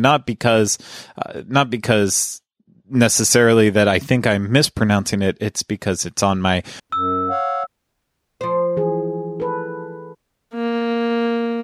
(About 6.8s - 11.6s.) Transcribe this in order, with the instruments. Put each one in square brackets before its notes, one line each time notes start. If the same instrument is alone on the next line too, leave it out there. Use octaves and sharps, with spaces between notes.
[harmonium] F#2 [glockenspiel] E6
[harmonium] C#5 F5 F#5
[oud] F3 C5
[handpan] E3 G#4
A4 B4
[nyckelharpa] A#3